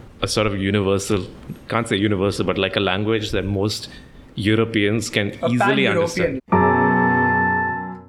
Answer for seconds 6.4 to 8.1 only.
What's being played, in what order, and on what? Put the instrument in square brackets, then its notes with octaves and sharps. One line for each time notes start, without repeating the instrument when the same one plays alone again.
[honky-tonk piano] F#2 [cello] B2 [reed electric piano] G#4 A#5 D6 [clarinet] A5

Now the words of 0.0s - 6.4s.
a sort of universal, can't say universal, but like a language that most Europeans can A easily understand.